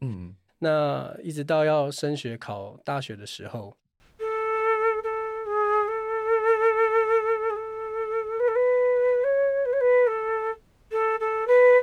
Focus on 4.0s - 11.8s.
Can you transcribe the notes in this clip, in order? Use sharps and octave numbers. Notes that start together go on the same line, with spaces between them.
A4
A4
G#4
A4
G#4
A4
B4
A4
B4
C#5
B4
C#5
B4
A4
A4
A4
B4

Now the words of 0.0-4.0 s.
嗯，那一直到要升学考大学的时候。